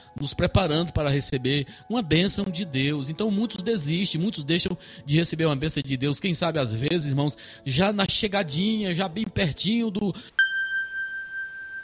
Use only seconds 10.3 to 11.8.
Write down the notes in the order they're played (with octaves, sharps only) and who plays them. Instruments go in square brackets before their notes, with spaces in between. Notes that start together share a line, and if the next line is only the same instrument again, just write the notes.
[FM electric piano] G6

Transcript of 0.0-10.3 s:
nos preparando para receber uma bênção de Deus. Então muitos desistem, muitos deixam de receber uma bênção de Deus. Quem sabe às vezes, irmãos, já na chegadinha, já bem pertinho do,